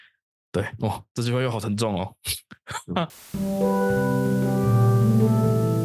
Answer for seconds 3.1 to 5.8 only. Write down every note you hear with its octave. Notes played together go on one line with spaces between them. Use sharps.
G3
B4
C3
G3
G4
A#2
A3
A4
E3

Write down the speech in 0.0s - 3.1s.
对，哇，这句话又好沉重哦。